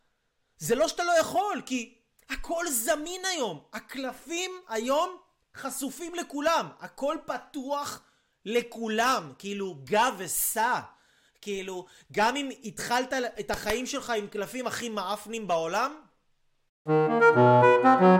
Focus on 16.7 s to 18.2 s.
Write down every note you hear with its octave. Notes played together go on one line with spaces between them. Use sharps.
D#3
A#3
A#4
B2
B4
C4
F#3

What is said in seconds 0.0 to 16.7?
זה לא שאתה לא יכול, כי הכל זמין היום. הקלפים היום חשופים לכולם. הכל פתוח לכולם. כאילו, גב וסע. כאילו, גם אם התחלת את החיים שלך עם קלפים הכי מעפנים בעולם,